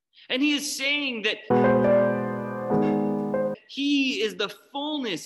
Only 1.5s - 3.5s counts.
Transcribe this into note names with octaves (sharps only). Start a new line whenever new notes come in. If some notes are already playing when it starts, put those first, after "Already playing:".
Already playing: B2 G#3 B3 B4
C5
D5
D#3 G#3 B3
C5